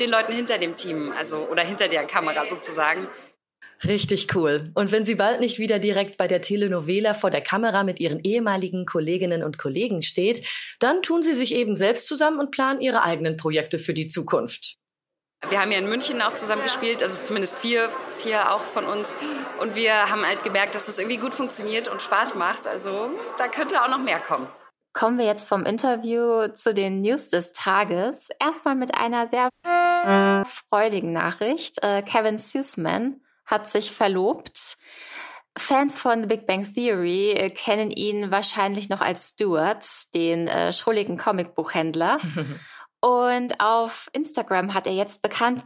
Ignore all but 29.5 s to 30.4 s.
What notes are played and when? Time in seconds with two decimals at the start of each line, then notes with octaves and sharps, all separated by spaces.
29.66 F4
30.06 G3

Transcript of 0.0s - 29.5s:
den Leuten hinter dem Team, also oder hinter der Kamera sozusagen. Richtig cool. Und wenn sie bald nicht wieder direkt bei der Telenovela vor der Kamera mit ihren ehemaligen Kolleginnen und Kollegen steht, dann tun sie sich eben selbst zusammen und planen ihre eigenen Projekte für die Zukunft. Wir haben ja in München auch zusammen gespielt, also zumindest vier, vier auch von uns. Und wir haben halt gemerkt, dass das irgendwie gut funktioniert und Spaß macht. Also da könnte auch noch mehr kommen. Kommen wir jetzt vom Interview zu den News des Tages. Erstmal mit einer sehr